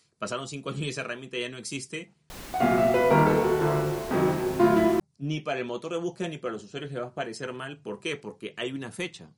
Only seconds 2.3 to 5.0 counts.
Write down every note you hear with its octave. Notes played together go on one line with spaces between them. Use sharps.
F#5
C2 A#2 F#3 F5
E5
B4
D#2 D#3 G3 A#4
A4
F#4
D2 D3 F3
F2 C3 D#3 F#3
A2 F#3 F4
E4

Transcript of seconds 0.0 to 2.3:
Pasaron cinco años y esa herramienta ya no existe,